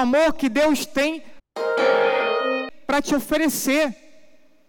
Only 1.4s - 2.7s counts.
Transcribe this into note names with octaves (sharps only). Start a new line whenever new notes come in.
A#4 C5 D#5
D#3 G#3 C#4 G4 A4 C5
D4 D#5
A3 D#5
C4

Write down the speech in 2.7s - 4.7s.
para te oferecer.